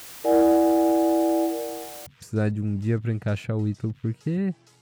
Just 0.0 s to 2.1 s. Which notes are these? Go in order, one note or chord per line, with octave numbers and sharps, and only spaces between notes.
E4 A#4 D5 F#5 G#5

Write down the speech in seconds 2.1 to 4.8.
precisar de um dia pra encaixar o Ítalo, porque